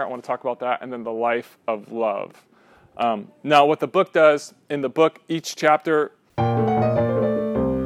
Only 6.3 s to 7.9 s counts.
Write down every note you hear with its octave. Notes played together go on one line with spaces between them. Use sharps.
A#2 G5
A3 G5
F#5
A#2
D#5
A#2 D5
C5
A3
D5
A3
C2 C5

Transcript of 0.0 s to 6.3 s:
I want to talk about that, and then the life of love. Um, now, what the book does in the book, each chapter,